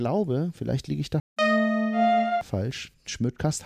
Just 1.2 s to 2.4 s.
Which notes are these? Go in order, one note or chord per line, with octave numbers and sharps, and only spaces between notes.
A3 D#5
F5